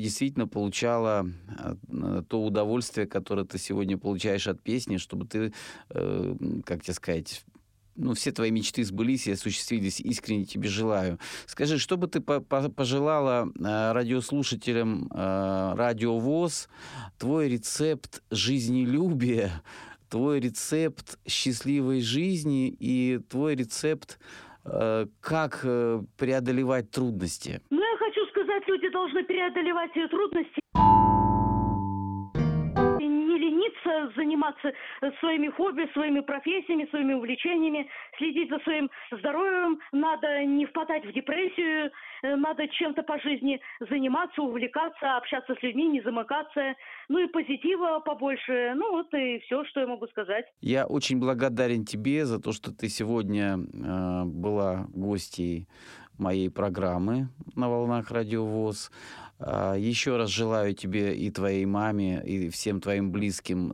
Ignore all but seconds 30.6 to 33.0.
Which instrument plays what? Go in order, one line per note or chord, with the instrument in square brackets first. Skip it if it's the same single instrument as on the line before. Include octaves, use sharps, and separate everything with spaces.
[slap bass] A1 A#2 E3 [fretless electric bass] G2 [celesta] A5 B5
[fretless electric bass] E1 [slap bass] D#3 A#3
[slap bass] G2 E3 [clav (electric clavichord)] B3 G4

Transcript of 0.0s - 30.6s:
действительно получала э, то удовольствие, которое ты сегодня получаешь от песни, чтобы ты, э, как тебе сказать, ну, все твои мечты сбылись и осуществились. Искренне тебе желаю. Скажи, что бы ты пожелала э, радиослушателям Радио ВОЗ, твой рецепт жизнелюбия, твой рецепт счастливой жизни и твой рецепт, э, как э, преодолевать трудности? Ну, я хочу сказать, люди должны преодолевать трудности,